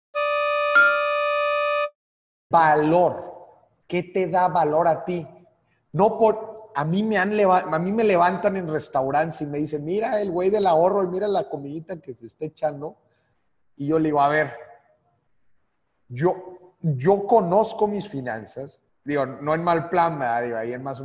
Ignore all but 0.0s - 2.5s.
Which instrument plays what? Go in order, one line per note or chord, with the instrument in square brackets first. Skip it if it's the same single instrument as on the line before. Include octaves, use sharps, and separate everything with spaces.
[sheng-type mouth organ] D5 D#6
[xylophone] F6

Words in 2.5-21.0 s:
Valor. ¿Qué te da valor a ti? No por, a mí me han a mí me levantan en restaurantes y me dicen, mira el güey del ahorro y mira la comidita que se está echando. Y yo le digo, a ver, yo, yo conozco mis finanzas, digo, no en mal plan, digo, ahí es más o